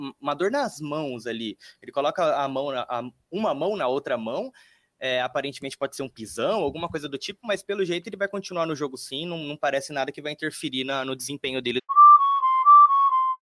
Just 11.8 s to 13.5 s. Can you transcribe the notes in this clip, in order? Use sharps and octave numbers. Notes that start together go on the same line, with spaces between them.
C#6
D6
C#6
C6
D6
C#6
C6